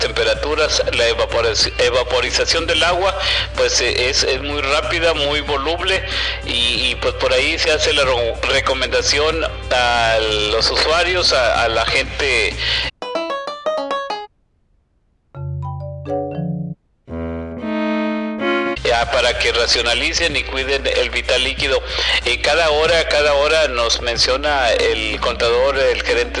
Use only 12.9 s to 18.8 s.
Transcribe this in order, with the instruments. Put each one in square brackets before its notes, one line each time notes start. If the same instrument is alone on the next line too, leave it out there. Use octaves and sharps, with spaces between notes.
[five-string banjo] B4
E4
C#5
D5
D#5
C#4
C#5
G#4
[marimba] F2 C#3
G5 B5
D5
D4 G#4 B4 C#5 F#5
D3 D#3 F3
[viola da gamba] E2
A3 D#4
C#4 F4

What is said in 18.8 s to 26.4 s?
para que racionalicen y cuiden el vital líquido. Y cada hora, cada hora nos menciona el contador, el gerente